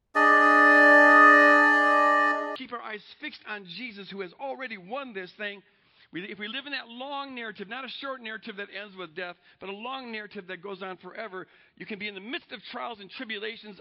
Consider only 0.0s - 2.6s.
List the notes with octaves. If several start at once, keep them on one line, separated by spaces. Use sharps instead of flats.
D4 G#4 D5 D#5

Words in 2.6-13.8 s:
keep our eyes fixed on Jesus who has already won this thing, we, if we live in that long narrative, not a short narrative that ends with death, but a long narrative that goes on forever, you can be in the midst of trials and tribulations